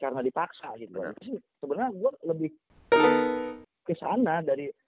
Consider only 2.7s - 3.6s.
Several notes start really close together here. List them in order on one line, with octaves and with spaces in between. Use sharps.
A#4 D#4 A4 B3